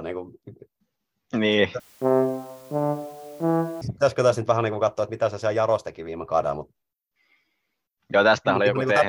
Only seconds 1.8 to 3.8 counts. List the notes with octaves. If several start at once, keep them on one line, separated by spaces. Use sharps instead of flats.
C3
D3
E3